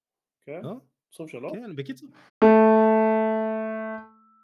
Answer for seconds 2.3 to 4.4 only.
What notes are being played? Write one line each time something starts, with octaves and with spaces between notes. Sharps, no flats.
A3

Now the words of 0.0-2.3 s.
כן? לא? 23? כן, בקיצור,